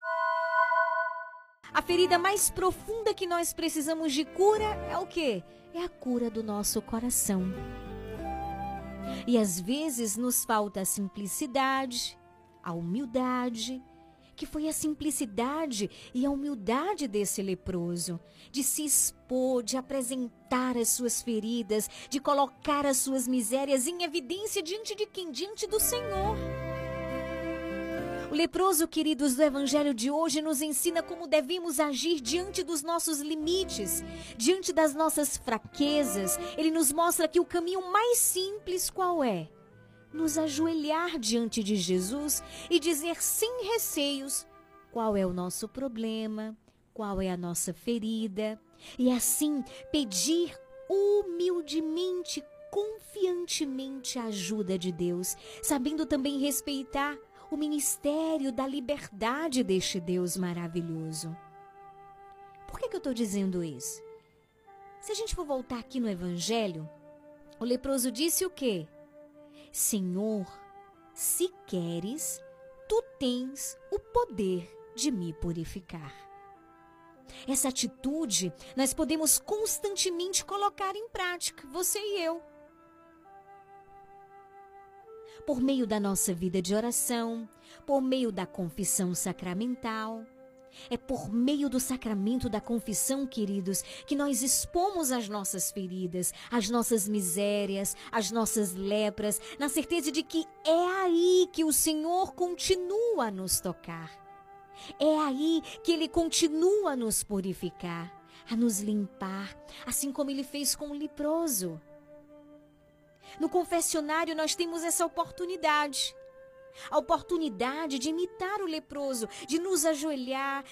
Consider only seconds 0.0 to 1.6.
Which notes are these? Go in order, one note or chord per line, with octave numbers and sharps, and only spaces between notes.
E5 B5 C6 F#6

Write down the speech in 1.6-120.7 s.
a ferida mais profunda que nós precisamos de cura é o quê? É a cura do nosso coração. E às vezes nos falta a simplicidade, a humildade, que foi a simplicidade e a humildade desse leproso, de se expor, de apresentar as suas feridas, de colocar as suas misérias em evidência diante de quem? Diante do Senhor. O leproso, queridos, do Evangelho de hoje nos ensina como devemos agir diante dos nossos limites, diante das nossas fraquezas. Ele nos mostra que o caminho mais simples qual é? Nos ajoelhar diante de Jesus e dizer sem receios qual é o nosso problema, qual é a nossa ferida, e assim pedir humildemente, confiantemente a ajuda de Deus, sabendo também respeitar o ministério da liberdade deste Deus maravilhoso. Por que, que eu estou dizendo isso? Se a gente for voltar aqui no Evangelho, o leproso disse o quê? Senhor, se queres, tu tens o poder de me purificar. Essa atitude nós podemos constantemente colocar em prática, você e eu por meio da nossa vida de oração, por meio da confissão sacramental. É por meio do sacramento da confissão, queridos, que nós expomos as nossas feridas, as nossas misérias, as nossas lepras, na certeza de que é aí que o Senhor continua a nos tocar. É aí que Ele continua a nos purificar, a nos limpar, assim como Ele fez com o leproso. No confessionário, nós temos essa oportunidade. A oportunidade de imitar o leproso, de nos ajoelhar,